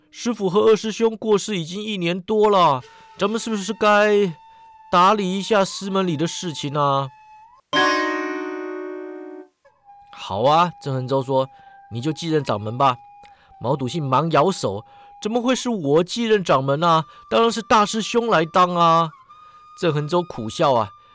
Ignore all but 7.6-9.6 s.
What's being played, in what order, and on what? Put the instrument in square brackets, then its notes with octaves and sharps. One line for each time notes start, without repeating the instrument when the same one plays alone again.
[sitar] D4 D#4 F#4 [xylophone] C6 G#6